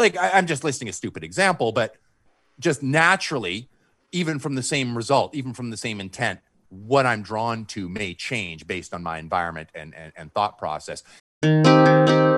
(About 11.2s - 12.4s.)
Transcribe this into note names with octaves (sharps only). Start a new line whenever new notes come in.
D#3
C4 D#4 G4
D#3
C4 D#4 G4